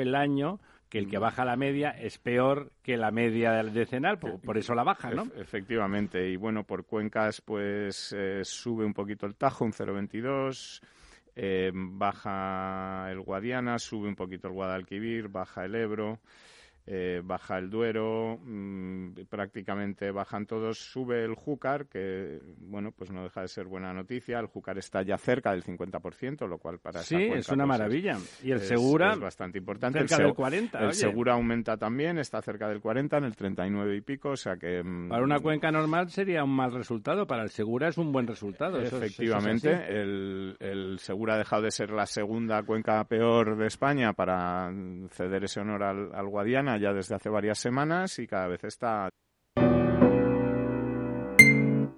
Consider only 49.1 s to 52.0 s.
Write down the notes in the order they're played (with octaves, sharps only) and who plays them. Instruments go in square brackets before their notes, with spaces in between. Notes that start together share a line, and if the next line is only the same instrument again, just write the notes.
[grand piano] D#1 E2 D5 [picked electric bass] B2
[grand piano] C2 B3 C#4
[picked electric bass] C#3 A3 [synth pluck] C7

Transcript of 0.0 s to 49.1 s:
el año que el que Mm. baja la media es peor que la media del decenal, por, por eso la baja, ¿no? Ef- efectivamente, y bueno, por cuencas pues eh, sube un poquito el Tajo, un 0,22, eh, baja el Guadiana, sube un poquito el Guadalquivir, baja el Ebro, eh, baja el Duero, mm, prácticamente bajan todos, sube el Júcar, que bueno, pues no deja de ser buena noticia, el Júcar está ya cerca del 50%, lo cual para Sí, esa es una pues, maravilla. Y el Segura es bastante importante. cerca el del Seg- 40, El oye. Segura aumenta también, está cerca del 40, en el 39 y pico, o sea que... mm, Para una cuenca normal sería un mal resultado, para el Segura es un buen resultado. Efectivamente, eso es el, el Segura ha dejado de ser la segunda cuenca peor de España para ceder ese honor al, al Guadiana ya desde hace varias semanas y cada vez está,